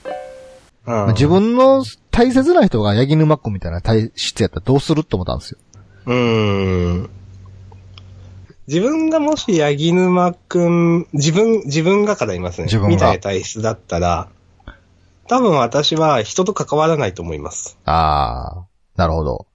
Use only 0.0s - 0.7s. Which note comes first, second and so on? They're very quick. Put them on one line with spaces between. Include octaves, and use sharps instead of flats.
C5 D5 F#5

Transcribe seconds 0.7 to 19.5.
うん自分の大切な人がヤギ沼くんみたいな体質やったらどうするって思ったんですよ。うーん。自分がもし、ヤギ沼くん、自分、自分がから言いますね。自分がみたいな体質だったら、多分私は人と関わらないと思います。あー、なるほど。